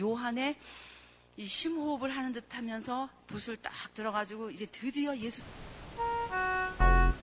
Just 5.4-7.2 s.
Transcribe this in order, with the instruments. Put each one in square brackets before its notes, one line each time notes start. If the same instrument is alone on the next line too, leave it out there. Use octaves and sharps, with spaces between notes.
[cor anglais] A#4
F#4
[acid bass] F1 [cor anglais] F#4